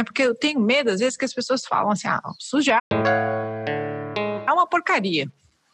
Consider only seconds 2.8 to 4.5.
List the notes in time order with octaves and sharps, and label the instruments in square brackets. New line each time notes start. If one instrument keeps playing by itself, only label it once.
[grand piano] A2 [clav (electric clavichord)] G#3
[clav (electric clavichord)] C#5 F5 F#5
D3
G#3